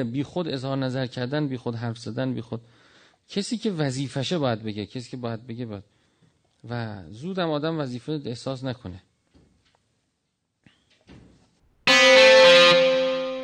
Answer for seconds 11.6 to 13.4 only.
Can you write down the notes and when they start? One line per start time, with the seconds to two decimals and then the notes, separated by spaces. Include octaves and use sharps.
11.88 B3 C4
12.17 A3
12.44 F3